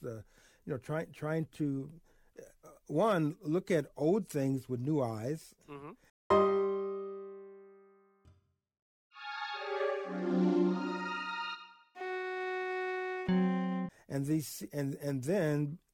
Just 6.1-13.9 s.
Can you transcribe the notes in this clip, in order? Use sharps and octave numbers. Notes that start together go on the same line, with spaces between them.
G3 D#5 C6
G#5 A5 C#6 D#6 F6
G4 G#4 C#5 D5
F#3 C4 D4 F4
A#5 D#6 F6
F#4
F#3 C4